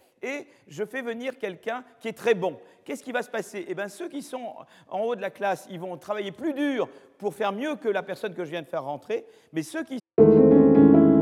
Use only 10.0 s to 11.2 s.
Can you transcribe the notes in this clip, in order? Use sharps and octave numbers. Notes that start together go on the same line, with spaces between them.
E2 D#3 G#3 A3
C4
C#4
C4
E2 D#3 G#3 C#4
E4